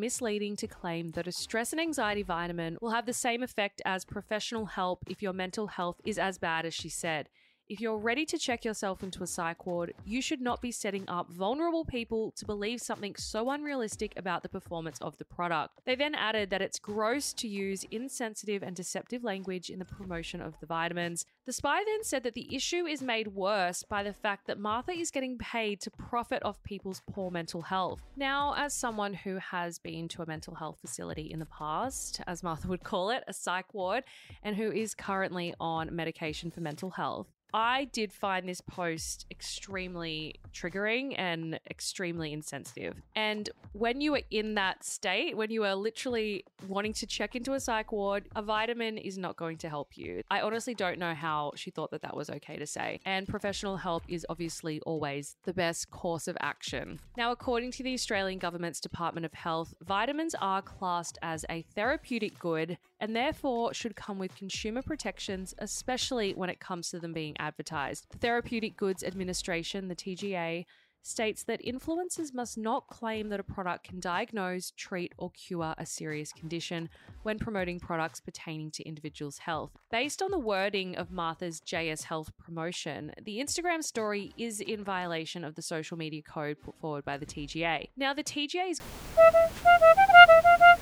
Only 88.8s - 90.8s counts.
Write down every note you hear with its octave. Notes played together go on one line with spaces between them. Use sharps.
E5
E5
F5
E5
G5
G5
F5
E5
F5
F5